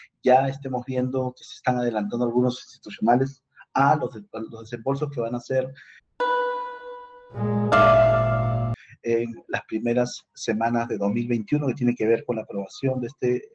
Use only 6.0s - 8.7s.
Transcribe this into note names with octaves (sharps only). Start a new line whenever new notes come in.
B4
A#2 G#3
G#1 A#2 D5 E5 F5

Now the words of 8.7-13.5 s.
en las primeras semanas de 2021, que tiene que ver con la aprobación de este